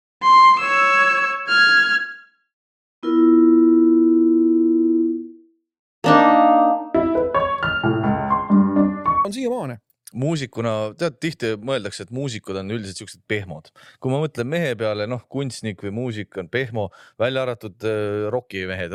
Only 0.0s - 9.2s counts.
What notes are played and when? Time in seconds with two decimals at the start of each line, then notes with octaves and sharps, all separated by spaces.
0.23 C6
0.59 C#5 E6
1.48 F6 G#6
3.03 B3 E4 F4 A#4
6.04 A#3 D4 D#4
6.94 E4
7.15 B4
7.35 C#5
7.63 F6
7.83 A2
8.03 C#2
8.30 C6
8.50 G2
8.76 D4
9.06 C#6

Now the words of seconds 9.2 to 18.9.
on siiamaani muusikuna, tead tihti mõeldakse, et muusikud on üldiselt siuksed pehmod. kui ma mõtlen mehe peale, noh, kunstnik või muusik on pehmo, välja arvatud äh, rokimehed,